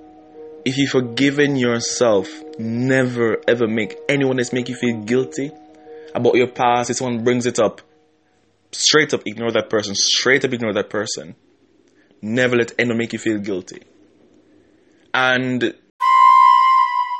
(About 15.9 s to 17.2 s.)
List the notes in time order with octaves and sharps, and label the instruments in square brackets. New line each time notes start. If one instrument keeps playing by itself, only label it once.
[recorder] B5 [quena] C6